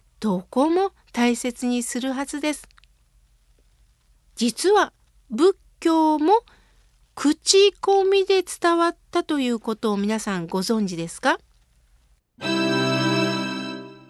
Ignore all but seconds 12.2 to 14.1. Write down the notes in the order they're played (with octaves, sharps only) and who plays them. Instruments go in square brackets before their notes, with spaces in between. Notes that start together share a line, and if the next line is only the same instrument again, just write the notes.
[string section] C3 G3 D#4 E4 E6 G6